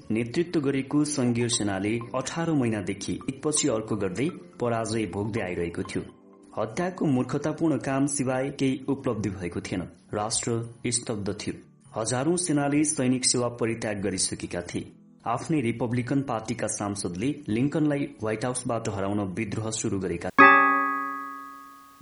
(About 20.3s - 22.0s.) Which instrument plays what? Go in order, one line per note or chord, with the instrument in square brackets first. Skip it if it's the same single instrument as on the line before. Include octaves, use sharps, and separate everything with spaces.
[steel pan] C#4 G4 A5 [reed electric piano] C#6 D#6 [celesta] G#6 B6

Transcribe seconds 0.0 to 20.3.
नेतृत्व गरेको संघीय सेनाले अठार महिनादेखि एकपछि अर्को गर्दै पराजय भोग्दै आइरहेको थियो। हत्याको मूर्खतापूर्ण काम सिवाय केही उपलब्धि भएको थिएन। राष्ट्र स्तब्ध थियो। हजारौं सेनाले सैनिक सेवा परित्याग गरिसकेका थिए। आफ्नै रिपब्लिकन पार्टीका सांसदले लिङ्कनलाई व्हाइट हाउसबाट हराउन विद्रोह शुरू गरेका